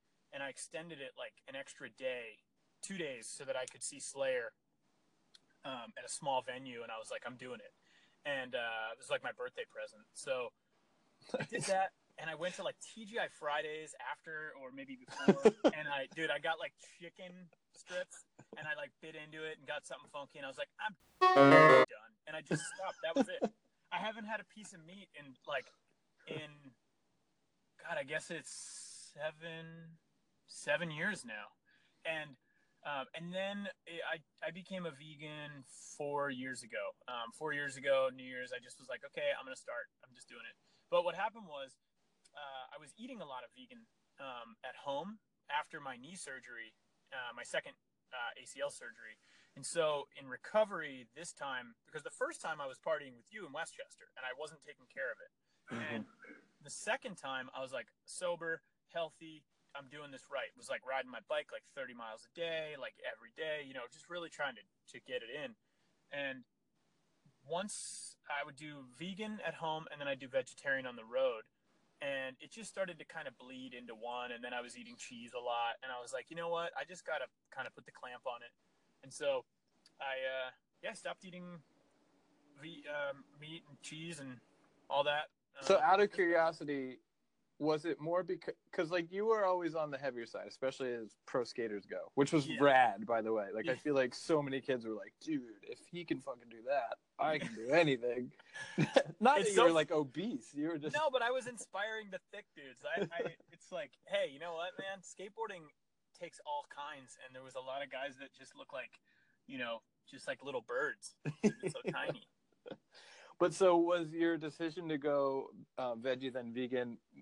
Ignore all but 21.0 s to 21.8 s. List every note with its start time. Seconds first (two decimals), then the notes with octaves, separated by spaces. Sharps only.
21.22 F#4
21.36 C#3
21.51 D#3
21.69 C3